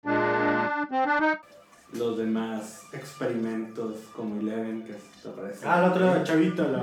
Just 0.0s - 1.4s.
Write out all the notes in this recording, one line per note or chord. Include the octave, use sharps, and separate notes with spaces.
A#2 G#3 D4
C4
D4
D#4